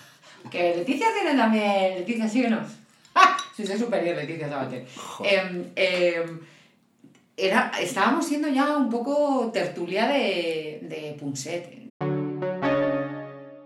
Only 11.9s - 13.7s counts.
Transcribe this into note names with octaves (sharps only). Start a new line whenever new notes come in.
D3 F#3
F#3
C#3 C#4 D4 C#5 D#5 A6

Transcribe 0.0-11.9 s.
Que Leticia tiene también, Leticia, síguenos. ¡Ah! Sí, soy superior, Leticia Sabater. Em, era, estábamos siendo ya un poco tertulia de, de Punset.